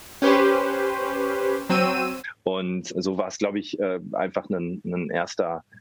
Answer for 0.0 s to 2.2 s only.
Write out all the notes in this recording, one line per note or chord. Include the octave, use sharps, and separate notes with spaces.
C#4 G4 B4 C5
F#3 C4 E6 D#7